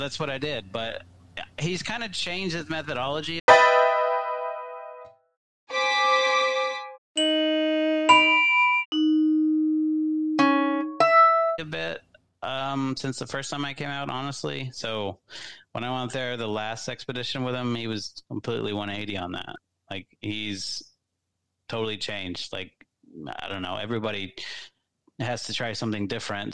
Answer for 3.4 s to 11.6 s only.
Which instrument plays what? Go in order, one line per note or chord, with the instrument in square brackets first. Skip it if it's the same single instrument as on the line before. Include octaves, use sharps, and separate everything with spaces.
[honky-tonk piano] B4 D#5 E5 G5 B5 A6
[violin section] C5 G#5 D6 B6
[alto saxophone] D#4 [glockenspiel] F#7
[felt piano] B5 [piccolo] D7 [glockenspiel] F7
[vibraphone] D#4
[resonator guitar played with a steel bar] C#4
E5